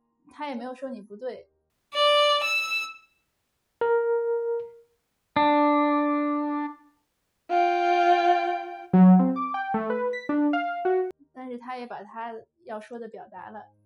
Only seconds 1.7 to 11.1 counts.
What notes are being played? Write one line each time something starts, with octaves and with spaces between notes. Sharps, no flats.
D5
E6
A#4
D4
F4 G5
F#3
C4
D6
G5
A3
B4
B6
D4
F5
F#4